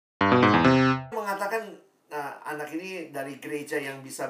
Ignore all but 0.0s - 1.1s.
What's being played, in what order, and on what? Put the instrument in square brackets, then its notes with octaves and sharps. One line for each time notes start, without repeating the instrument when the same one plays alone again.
[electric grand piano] G2
B2
G#2
E2
C3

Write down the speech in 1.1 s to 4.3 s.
mengatakan Nah, anak ini dari gereja yang bisa